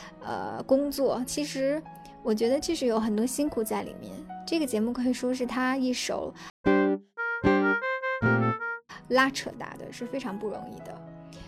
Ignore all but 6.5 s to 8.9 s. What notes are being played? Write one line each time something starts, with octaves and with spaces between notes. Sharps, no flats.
G3 D4 G4 C5
A#4
G3 D4 G4 C5
A#4
C5
C5
A#2 A3 C4 G4 A#4
A4
A#4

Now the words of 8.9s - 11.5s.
拉扯大的，是非常不容易的。